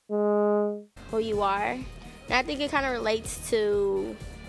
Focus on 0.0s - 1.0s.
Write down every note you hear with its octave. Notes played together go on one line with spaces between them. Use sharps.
G#3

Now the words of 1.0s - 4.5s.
who you are, and I think it kind of relates to